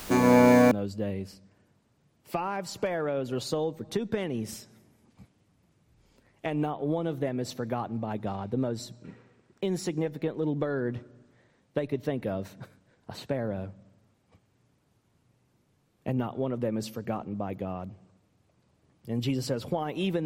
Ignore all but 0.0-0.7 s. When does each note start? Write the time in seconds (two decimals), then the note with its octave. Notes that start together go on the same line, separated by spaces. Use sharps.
0.10 F#2 B2